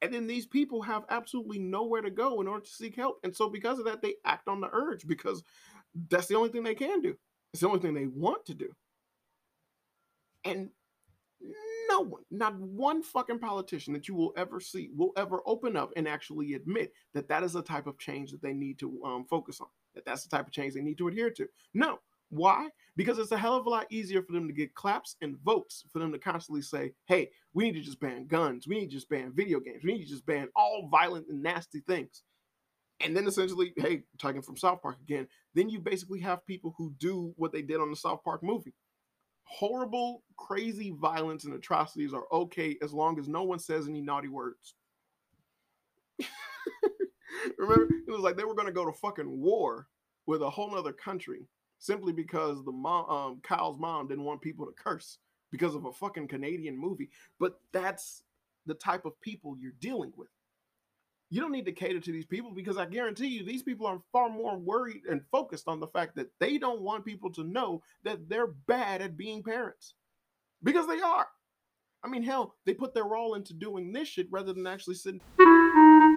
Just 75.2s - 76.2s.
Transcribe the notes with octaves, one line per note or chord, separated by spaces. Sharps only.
F#4
E4
D#4
D#4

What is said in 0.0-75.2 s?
And then these people have absolutely nowhere to go in order to seek help. And so, because of that, they act on the urge because that's the only thing they can do. It's the only thing they want to do. And no one, not one fucking politician that you will ever see will ever open up and actually admit that that is the type of change that they need to um, focus on, that that's the type of change they need to adhere to. No. Why? Because it's a hell of a lot easier for them to get claps and votes for them to constantly say, hey, we need to just ban guns. We need to just ban video games. We need to just ban all violent and nasty things. And then essentially, hey, talking from South Park again, then you basically have people who do what they did on the South Park movie horrible, crazy violence and atrocities are okay as long as no one says any naughty words. Remember, it was like they were going to go to fucking war with a whole other country simply because the mom, um, Kyle's mom didn't want people to curse because of a fucking Canadian movie. But that's the type of people you're dealing with you don't need to cater to these people because I guarantee you these people are far more worried and focused on the fact that they don't want people to know that they're bad at being parents because they are. I mean, hell, they put their all into doing this shit rather than actually sitting